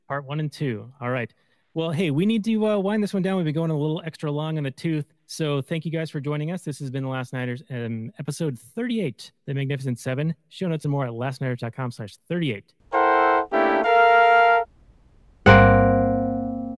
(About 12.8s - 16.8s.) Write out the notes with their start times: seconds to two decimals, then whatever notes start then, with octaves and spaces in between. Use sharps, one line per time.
12.93 E4 A4 A#4 C5 F#5 G5
13.52 A3 A#3 C#4 D4 E4 G4
13.85 A4 A#4 F5
15.46 A1 G#2 G3 A#3 C4 F#5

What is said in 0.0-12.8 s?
Part one and two. All right. Well, hey, we need to uh, wind this one down. We've been going a little extra long in the tooth. So thank you guys for joining us. This has been The Last Nighters, um, episode 38, The Magnificent Seven. Show notes and more at lastnighters.com slash 38.